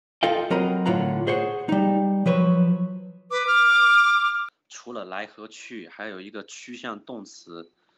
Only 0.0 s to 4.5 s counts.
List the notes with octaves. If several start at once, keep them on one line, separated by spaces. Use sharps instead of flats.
F4 A4 D#5 F5 G5
F#3 C4 A#4 D#5 A#5 B5
A2 D3 E4 F4 F#5 A#5
G#4 C5 C#5 F#5
G3 D#4
F3 F#3 B4 C#5
B4 D6
F6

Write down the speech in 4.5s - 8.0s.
除了来和去，还有一个趋向动词，